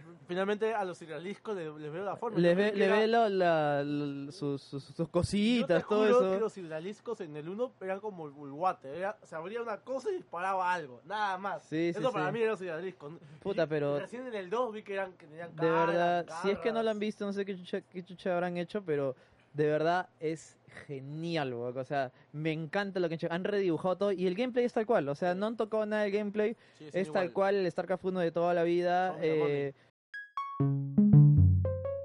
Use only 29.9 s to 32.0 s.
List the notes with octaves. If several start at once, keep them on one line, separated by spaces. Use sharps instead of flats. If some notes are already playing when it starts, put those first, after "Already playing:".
G#6
C#6
C#3
G#3
D3
F#2
C5
C#5